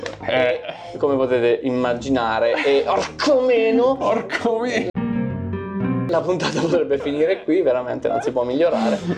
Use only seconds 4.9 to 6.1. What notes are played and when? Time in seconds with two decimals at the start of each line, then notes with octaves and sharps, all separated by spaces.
4.95 A#1 G3 A#3
5.13 C3 A#3
5.30 F#2
5.53 G3
5.80 B2 F#3 C4